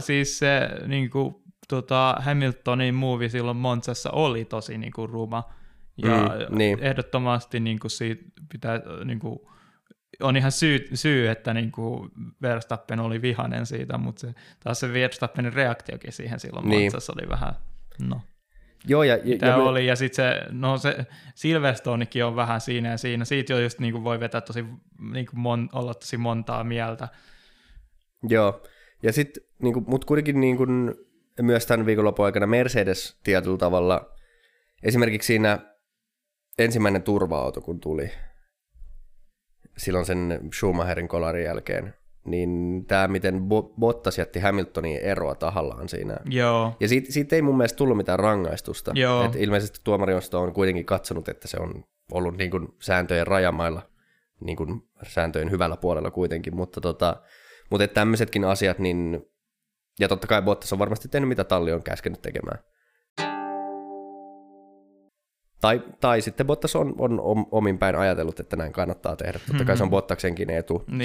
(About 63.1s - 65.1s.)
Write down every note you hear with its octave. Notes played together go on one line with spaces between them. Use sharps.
G3 D4 G4 G#4